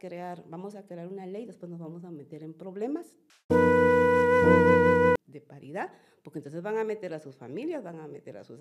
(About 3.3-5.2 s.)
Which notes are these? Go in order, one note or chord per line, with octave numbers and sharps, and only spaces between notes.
F#2 F3 B3 D#4 A#4 B4
F#2 F3 B3 D#4 A#4